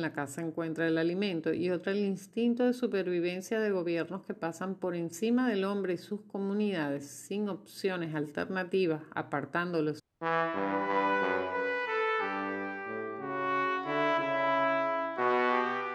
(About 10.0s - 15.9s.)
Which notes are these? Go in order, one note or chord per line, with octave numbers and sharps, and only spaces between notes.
E3
G2 B4
G2
F#2
B4
A4
G2 G4
A2
C#3 F#4
D3 E4
C#3 E4
B2 F#4
G4